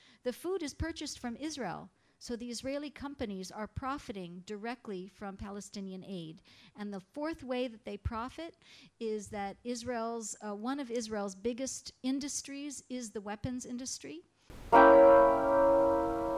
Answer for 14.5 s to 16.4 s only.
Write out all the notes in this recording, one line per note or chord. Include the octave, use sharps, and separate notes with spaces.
A#3 C#4 E4 G5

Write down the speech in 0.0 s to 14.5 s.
The food is purchased from Israel. So the Israeli companies are profiting directly from Palestinian aid. And the fourth way that they profit is that Israel's, uh, one of Israel's biggest industries is the weapons industry.